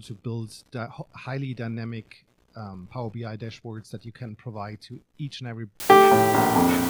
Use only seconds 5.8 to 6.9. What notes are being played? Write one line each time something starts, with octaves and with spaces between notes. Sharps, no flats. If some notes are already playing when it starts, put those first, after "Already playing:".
A3 G4
A2
A#1
F2